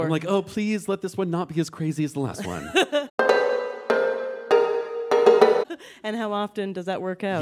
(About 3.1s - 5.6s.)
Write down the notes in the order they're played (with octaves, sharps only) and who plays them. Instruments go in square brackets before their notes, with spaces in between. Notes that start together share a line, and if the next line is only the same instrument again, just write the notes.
[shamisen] C5
B4 C#5
A#4 C5
G#4 A#4
G#4 A#4
G#4 A#4
A4 B4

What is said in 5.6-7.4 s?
and how often does that work out?